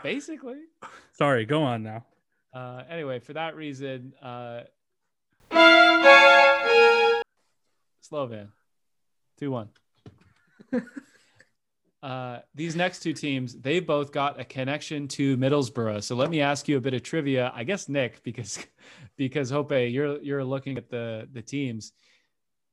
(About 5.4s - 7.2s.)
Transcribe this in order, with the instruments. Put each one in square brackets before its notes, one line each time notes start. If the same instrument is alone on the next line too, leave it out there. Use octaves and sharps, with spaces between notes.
[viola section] E4 F5
C#5 F5 G#5 A5
A#4 G#5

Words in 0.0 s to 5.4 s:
basically Sorry, go on now. uh, anyway for that reason uh,